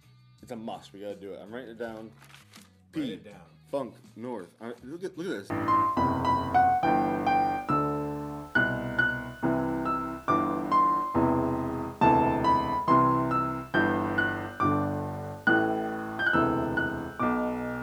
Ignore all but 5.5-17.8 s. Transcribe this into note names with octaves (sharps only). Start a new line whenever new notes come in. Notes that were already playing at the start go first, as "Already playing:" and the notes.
Already playing: A1 G2 E3
C6
F#1 E2 C3 B5
B5
F#5
G1 G2 E3 G5
G5
D2 D3 E6
C2 B2 F#6
F#6
C2 C3 E3
E6
G1 G2 E3 D6
C6
E1 E2 C3 E3
E1 D2 C3 E3 A5
B5
C2 C3 E3 C6
E6
G1 G2 E3 G6
F#6
G1 G2 D3 D6
A1 A2 E3 F#6
G6
F#6
E1 D2 C3 E3 E6
F#6
B1 B2 D6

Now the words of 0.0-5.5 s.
it's a must. We gotta do it. I'm writing it down. P Write it down. Funk North. I, look at look at this.